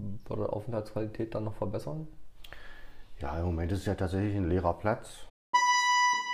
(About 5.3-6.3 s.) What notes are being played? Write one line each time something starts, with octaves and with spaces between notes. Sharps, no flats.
B5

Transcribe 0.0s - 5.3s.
würde Aufenthaltsqualität dann noch verbessern? Ja, im Moment ist es ja tatsächlich ein leerer Platz.